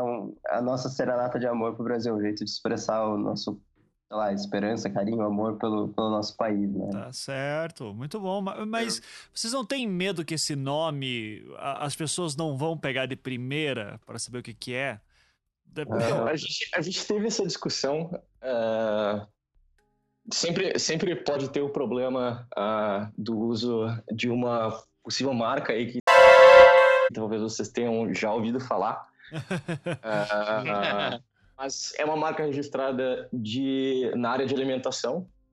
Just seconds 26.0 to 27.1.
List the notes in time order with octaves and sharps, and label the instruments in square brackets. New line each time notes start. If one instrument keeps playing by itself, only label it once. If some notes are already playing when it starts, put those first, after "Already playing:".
[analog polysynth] C5 C#5 E5 F5 A5 B5
C5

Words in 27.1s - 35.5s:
talvez vocês tenham já ouvido falar. uh, mas é uma marca registrada de, na área de alimentação.